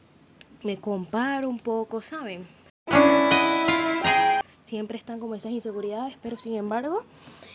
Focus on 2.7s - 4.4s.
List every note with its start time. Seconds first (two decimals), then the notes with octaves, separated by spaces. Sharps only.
2.91 B3 C#4 D4 E4
3.31 D#5 F#5
3.68 F4
4.04 G#4 C5 G5 A#5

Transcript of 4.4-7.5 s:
Siempre están como esas inseguridades, pero sin embargo